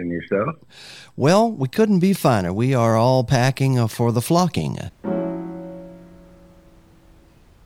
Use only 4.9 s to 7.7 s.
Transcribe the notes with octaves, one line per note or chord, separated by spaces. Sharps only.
F3 F#3 C#4 E4 F#4